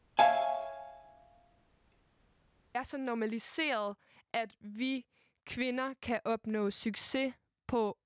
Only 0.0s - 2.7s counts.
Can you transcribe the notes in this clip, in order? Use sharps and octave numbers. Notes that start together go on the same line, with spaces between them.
C#5 E5 F5 G#5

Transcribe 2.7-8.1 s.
er så normaliseret, at vi kvinder kan opnå succes på,